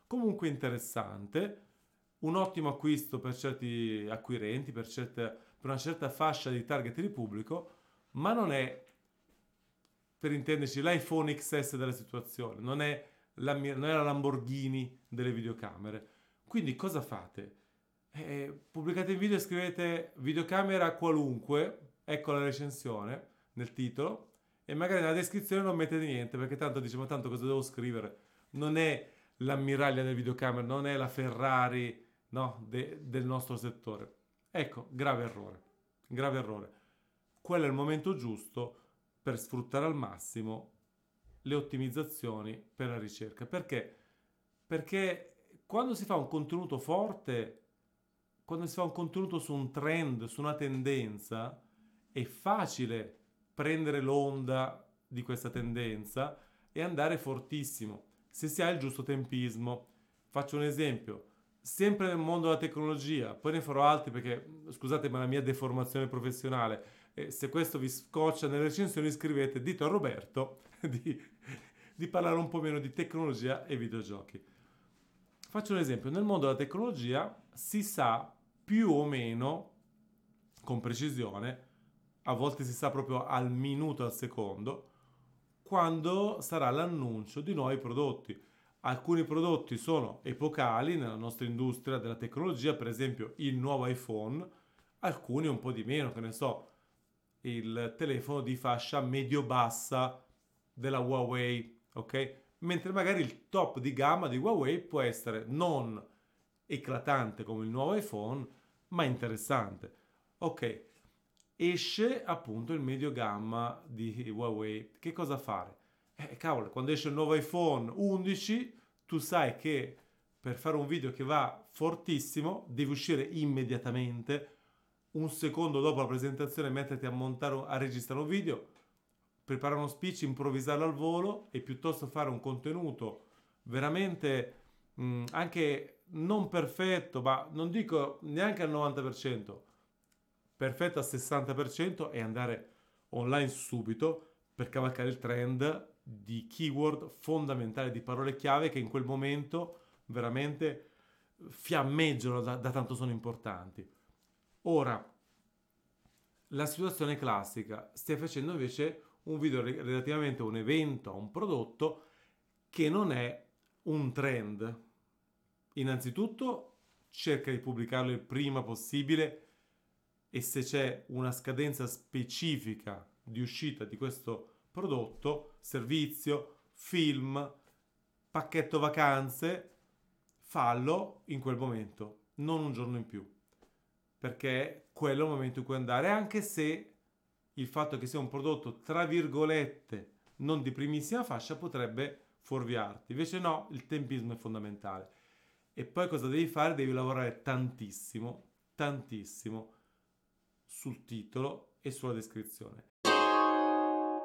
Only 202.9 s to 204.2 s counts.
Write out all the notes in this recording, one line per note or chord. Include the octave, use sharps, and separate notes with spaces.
D#4 F#4 G#4 C5 C#5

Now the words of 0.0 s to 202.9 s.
comunque interessante, un ottimo acquisto per certi acquirenti, per, certe, per una certa fascia di target di pubblico, ma non è, per intenderci, l'iPhone XS della situazione, non è la, non è la Lamborghini delle videocamere. Quindi cosa fate? Eh, pubblicate il video e scrivete videocamera qualunque, ecco la recensione nel titolo, e magari nella descrizione non mettete niente, perché tanto diciamo tanto cosa devo scrivere. Non è l'ammiraglia del videocamera, non è la Ferrari no, de, del nostro settore. Ecco, grave errore, grave errore. Quello è il momento giusto per sfruttare al massimo le ottimizzazioni per la ricerca. Perché? Perché quando si fa un contenuto forte, quando si fa un contenuto su un trend, su una tendenza, è facile prendere l'onda di questa tendenza e andare fortissimo se si ha il giusto tempismo. Faccio un esempio, sempre nel mondo della tecnologia, poi ne farò altri perché, scusate, ma la mia deformazione professionale, eh, se questo vi scoccia nelle recensioni scrivete, dito a Roberto di, di parlare un po' meno di tecnologia e videogiochi. Faccio un esempio, nel mondo della tecnologia si sa più o meno, con precisione, a volte si sa proprio al minuto, al secondo, quando sarà l'annuncio di nuovi prodotti. Alcuni prodotti sono epocali nella nostra industria della tecnologia, per esempio il nuovo iPhone, alcuni un po' di meno, che ne so, il telefono di fascia medio-bassa della Huawei, ok? mentre magari il top di gamma di Huawei può essere non eclatante come il nuovo iPhone, ma interessante. Ok, esce appunto il medio gamma di Huawei. Che cosa fare? Eh, cavolo, quando esce il nuovo iPhone 11, tu sai che per fare un video che va fortissimo, devi uscire immediatamente, un secondo dopo la presentazione, metterti a montare, a registrare un video, preparare uno speech, improvvisarlo al volo e piuttosto fare un contenuto veramente mh, anche non perfetto, ma non dico neanche al 90%, perfetto al 60% e andare online subito per cavalcare il trend di keyword fondamentali, di parole chiave che in quel momento veramente fiammeggiano da, da tanto sono importanti. Ora, la situazione classica, stai facendo invece un video relativamente a un evento, a un prodotto che non è un trend. Innanzitutto cerca di pubblicarlo il prima possibile e se c'è una scadenza specifica di uscita di questo prodotto, servizio, film, pacchetto vacanze, fallo in quel momento, non un giorno in più, perché quello è il momento in cui andare, anche se il fatto che sia un prodotto, tra virgolette, non di primissima fascia, potrebbe fuorviarti. Invece no, il tempismo è fondamentale. E poi cosa devi fare? Devi lavorare tantissimo, tantissimo sul titolo e sulla descrizione.